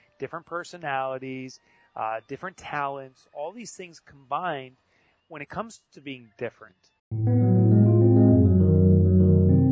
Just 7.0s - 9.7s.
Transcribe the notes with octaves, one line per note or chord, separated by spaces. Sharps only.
A2
B3
F#3
A2
G#3
F4
C4
G#3
F#2
F#3
D#3
F#2
A3
F#3
D#3
C3
C4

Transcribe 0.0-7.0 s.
different personalities, uh, different talents. All these things combined. When it comes to being different,